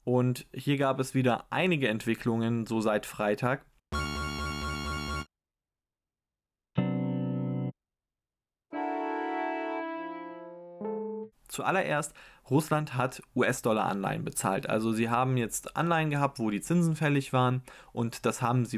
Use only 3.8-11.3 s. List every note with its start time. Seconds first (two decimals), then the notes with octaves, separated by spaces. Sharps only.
3.92 D2 C#6 F6
6.78 C3 F#3 B3 C4 D4
8.73 D4 E4 F#4 A4 A#4
9.92 F3
10.81 G#3 A4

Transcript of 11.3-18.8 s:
Zuallererst, Russland hat US-Dollar-Anleihen bezahlt. Also sie haben jetzt Anleihen gehabt, wo die Zinsen fällig waren und das haben sie